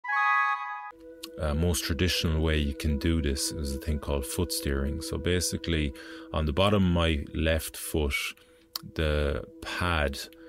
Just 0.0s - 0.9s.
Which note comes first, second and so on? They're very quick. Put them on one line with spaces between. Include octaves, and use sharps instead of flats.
B5 G#5 C#6 D#6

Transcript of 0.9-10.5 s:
uh, most traditional way you can do this is a thing called foot steering. So basically, on the bottom of my left foot, the pad